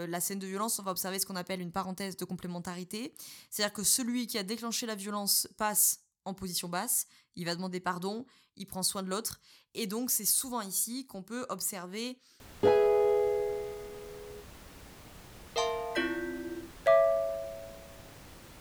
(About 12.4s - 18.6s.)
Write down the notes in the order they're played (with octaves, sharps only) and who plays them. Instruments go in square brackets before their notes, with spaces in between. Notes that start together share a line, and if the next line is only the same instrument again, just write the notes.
[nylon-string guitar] G#4 B4 D#5 E5 G#5
[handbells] A#4 E5 F5 A5 C6
C4 E4 F4 D5 G6 B6
[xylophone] C#5 E5 D6